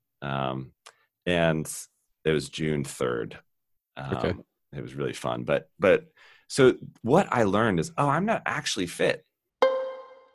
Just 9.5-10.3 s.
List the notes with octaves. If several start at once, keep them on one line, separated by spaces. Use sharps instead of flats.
C5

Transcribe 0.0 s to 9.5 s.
um, and it was June third. Um, okay, it was really fun. But but so what I learned is, oh, I'm not actually fit.